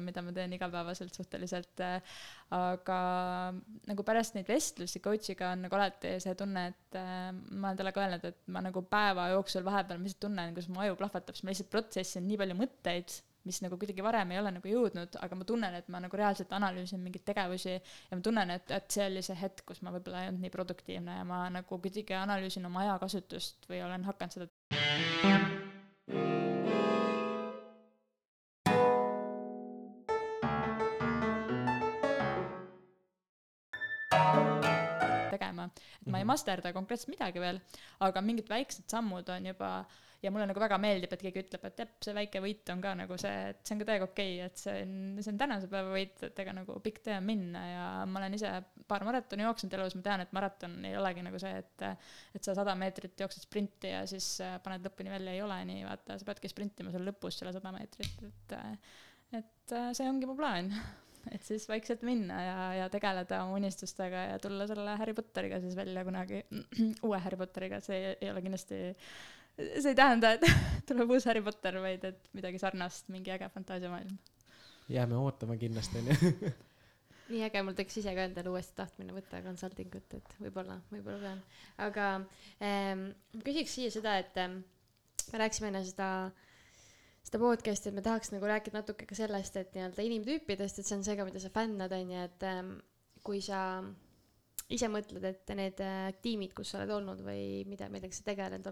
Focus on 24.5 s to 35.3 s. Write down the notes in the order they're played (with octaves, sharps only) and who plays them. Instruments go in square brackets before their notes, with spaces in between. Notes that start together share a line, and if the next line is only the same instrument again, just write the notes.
[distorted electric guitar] D3 D4
E3
[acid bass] G3
[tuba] C2 [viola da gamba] D#3 [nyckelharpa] F4 G4
[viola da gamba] A3 G#4 [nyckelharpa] B4 C5
[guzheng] G#3 B3 F#4 A4
[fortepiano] A4
D2
A3
A4
D#2
A3
B2
A5
A4
C#4
C#2
F#3
[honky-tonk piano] A6
[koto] D#3 F#3 C#5 [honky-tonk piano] E5 F#5 D#6
[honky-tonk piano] A3 D4
[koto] E3 A4 E5 [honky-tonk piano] F6
[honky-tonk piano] A1 F#5